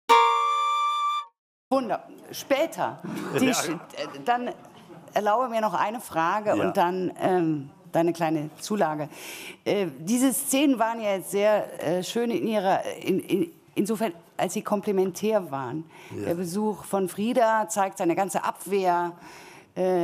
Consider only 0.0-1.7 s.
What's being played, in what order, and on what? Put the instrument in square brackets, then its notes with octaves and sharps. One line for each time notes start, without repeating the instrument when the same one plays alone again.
[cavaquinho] A#4 C#5 C6 [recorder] D6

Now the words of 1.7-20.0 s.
Wunder. Später. Die, dann erlaube mir noch eine Frage ja. und dann ähm, deine kleine Zulage. Äh, diese Szenen waren ja jetzt sehr äh, schön in ihrer, in, in, insofern, als sie komplementär waren. Ja. Der Besuch von Frieda zeigt seine ganze Abwehr äh,